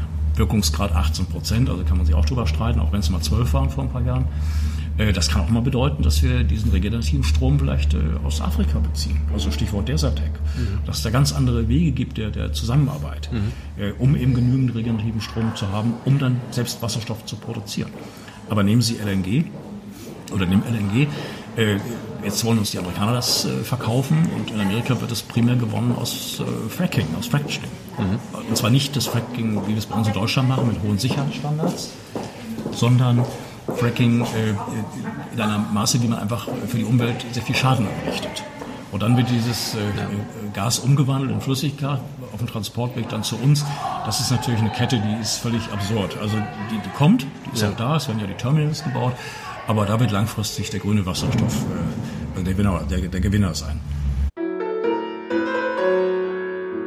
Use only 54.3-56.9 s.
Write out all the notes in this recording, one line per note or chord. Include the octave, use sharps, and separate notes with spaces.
F#3 E4
A4
A2 A#4
A2 B4
C5
B4
F#3 C#5
F#3
A2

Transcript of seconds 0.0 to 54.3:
Wirkungsgrad 18 Prozent, also kann man sich auch drüber streiten, auch wenn es mal 12 waren vor ein paar Jahren. Äh, das kann auch mal bedeuten, dass wir diesen regenerativen Strom vielleicht äh, aus Afrika beziehen. Also Stichwort Desertec. Mhm. Dass es da ganz andere Wege gibt der, der Zusammenarbeit, mhm. Äh, um eben genügend regenerativen Strom zu haben, um dann selbst Wasserstoff zu produzieren. Aber nehmen Sie LNG oder nehmen LNG. Jetzt wollen uns die Amerikaner das verkaufen und in Amerika wird es primär gewonnen aus Fracking, aus Fracking. Mhm. Und zwar nicht das Fracking, wie wir es bei uns in Deutschland machen, mit hohen Sicherheitsstandards, sondern Fracking äh, in einer Maße, wie man einfach für die Umwelt sehr viel Schaden anrichtet. Und dann wird dieses äh, Gas umgewandelt in Flüssiggas auf dem Transportweg dann zu uns. Das ist natürlich eine Kette, die ist völlig absurd. Also die, die kommt, die ist ja. auch da, es werden ja die Terminals gebaut, aber da wird langfristig der grüne Wasserstoff äh, der, Gewinner, der, der Gewinner sein.